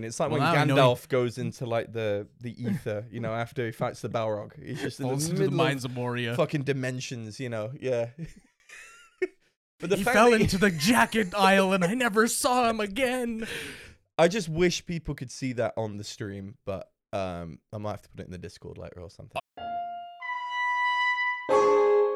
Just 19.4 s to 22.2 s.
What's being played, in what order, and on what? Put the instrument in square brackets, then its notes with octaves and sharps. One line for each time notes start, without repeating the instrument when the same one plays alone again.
[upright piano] F5
[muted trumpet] B5
[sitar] D4 G#4 [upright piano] C5 A5 C#6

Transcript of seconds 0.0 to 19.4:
It's like Well, when now I know he- Gandalf goes into like the the ether. You know, after he fights the Balrog, he's just in Falls the into the mines of of Moria. fucking dimensions. You know, yeah. but the he fell that he- into the jacket aisle and I never saw him again. I just wish people could see that on the stream, but um, I might have to put it in the Discord later or something.